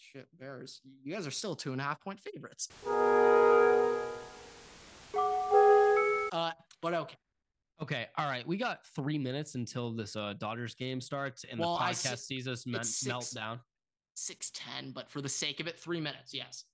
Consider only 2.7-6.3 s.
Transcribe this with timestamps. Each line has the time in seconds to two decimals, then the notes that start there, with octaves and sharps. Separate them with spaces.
2.85 B2 G#4 A#4
5.14 G#4 F#5 D6
5.51 G#4 B4 G5
5.96 E6 C#7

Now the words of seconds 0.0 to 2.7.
Shit, Bears, you guys are still two and a half point favorites.